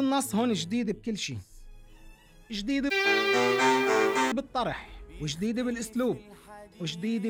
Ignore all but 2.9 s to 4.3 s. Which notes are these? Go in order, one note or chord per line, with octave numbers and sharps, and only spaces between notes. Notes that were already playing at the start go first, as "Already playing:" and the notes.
Already playing: G4
A2
B2
C3
A2
C3